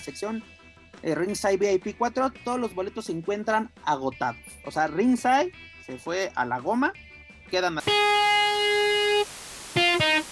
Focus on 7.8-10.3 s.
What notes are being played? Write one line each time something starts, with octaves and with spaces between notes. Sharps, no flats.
G#4
F4
D#4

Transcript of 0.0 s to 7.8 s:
sección eh, Ringside VIP 4, todos los boletos se encuentran agotados. O sea, Ringside se fue a la goma, quedan,